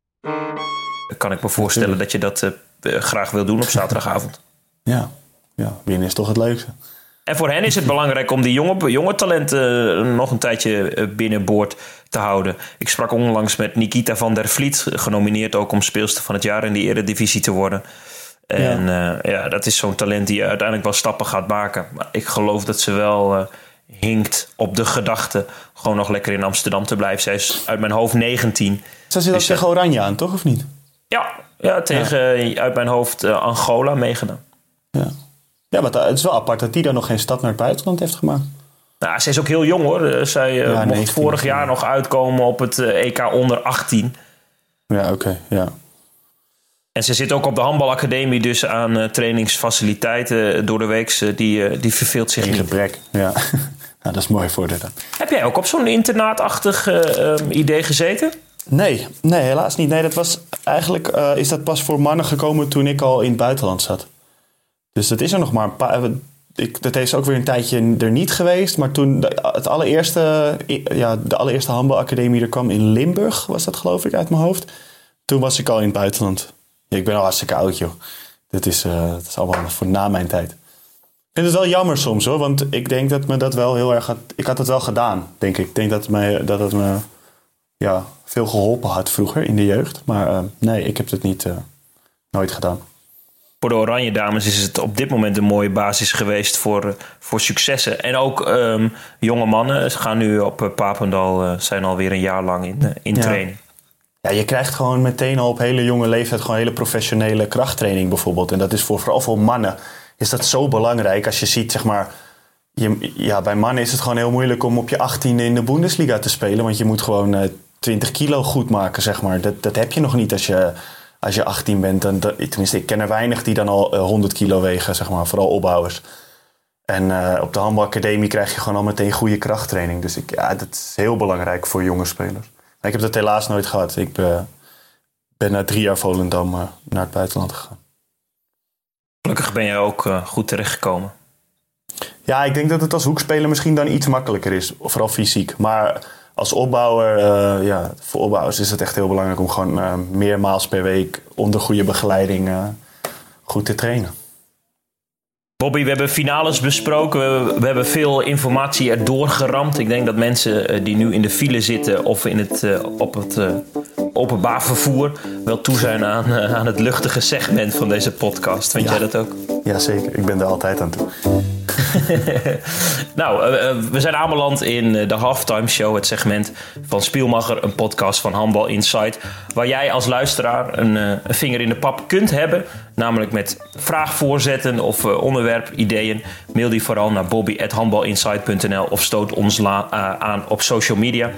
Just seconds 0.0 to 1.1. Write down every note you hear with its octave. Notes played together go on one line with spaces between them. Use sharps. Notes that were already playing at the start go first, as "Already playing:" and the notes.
D3 D#3
C#6